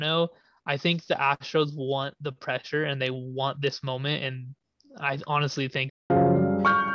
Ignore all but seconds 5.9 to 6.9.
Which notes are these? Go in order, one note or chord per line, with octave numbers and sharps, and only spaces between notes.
F#2 C#3 F3 F5
G3
C#6 F6 G6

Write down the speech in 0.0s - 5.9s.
know. I think the Astros want the pressure and they want this moment and I honestly think